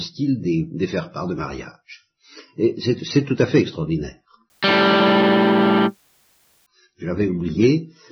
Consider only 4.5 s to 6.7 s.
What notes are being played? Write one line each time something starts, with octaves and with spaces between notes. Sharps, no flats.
A2 G3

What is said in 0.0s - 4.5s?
style des, des faire-part de mariage. Et c'est tout à fait extraordinaire.